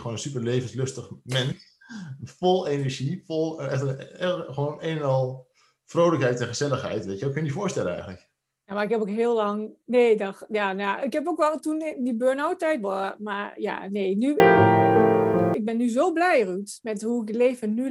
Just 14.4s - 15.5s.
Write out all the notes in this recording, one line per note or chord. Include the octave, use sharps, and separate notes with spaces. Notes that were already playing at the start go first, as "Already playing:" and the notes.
Already playing: A2 F3 G4 A#4
A2
A3
F3